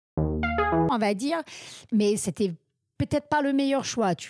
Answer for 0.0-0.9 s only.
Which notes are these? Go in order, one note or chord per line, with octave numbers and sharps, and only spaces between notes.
D#2
F5
G#4
E3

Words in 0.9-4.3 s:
on va dire, mais c'était peut-être pas le meilleur choix. Tu